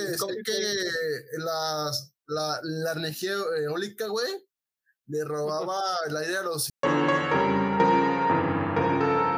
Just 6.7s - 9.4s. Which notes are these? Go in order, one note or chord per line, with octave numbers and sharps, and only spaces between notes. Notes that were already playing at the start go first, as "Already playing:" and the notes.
E2 D3 F3 C#5
C#5
F2 C#3 G3 A#4
C#2 C#3 F3 A#4
G1 F2 C#3 E3
C#2 C#3 F3 A#4
A4